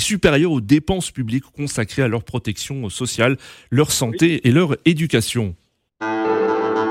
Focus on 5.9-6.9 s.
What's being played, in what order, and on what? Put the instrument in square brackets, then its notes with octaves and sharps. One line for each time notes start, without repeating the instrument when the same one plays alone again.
[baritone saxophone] A2
[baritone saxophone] G2 [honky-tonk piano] A4
[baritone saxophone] A2
G2
A2
G2
A2
A2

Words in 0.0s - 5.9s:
supérieure aux dépenses publiques consacrées à leur protection sociale, leur santé et leur éducation.